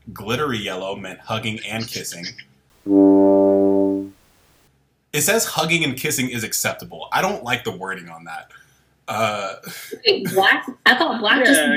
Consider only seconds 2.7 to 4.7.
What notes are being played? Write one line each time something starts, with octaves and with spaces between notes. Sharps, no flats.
G2 D4